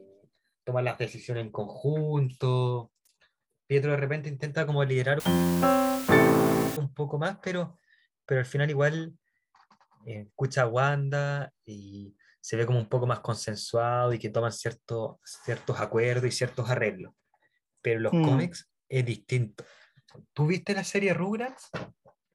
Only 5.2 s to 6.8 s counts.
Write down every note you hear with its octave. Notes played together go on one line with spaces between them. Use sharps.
F2 G7
C4 C#5 E6
A1 A2 C3 A4 A6 C#7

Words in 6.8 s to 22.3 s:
un poco más, pero, pero al final igual eh, escucha a Wanda y se ve como un poco más consensuado y que toman ciertos ciertos acuerdos y ciertos arreglos. Pero los mm. cómics es distinto. ¿Tú viste la serie Rugrats?